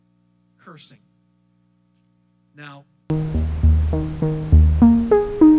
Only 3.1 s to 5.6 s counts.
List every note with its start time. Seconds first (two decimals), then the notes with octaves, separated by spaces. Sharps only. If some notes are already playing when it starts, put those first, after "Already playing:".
Already playing: D#3
3.34 D#2
3.63 D#2
3.93 D#3
4.22 D#3
4.52 D#2
4.82 A#3
5.11 G#4
5.41 D#4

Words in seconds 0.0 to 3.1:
cursing. Now,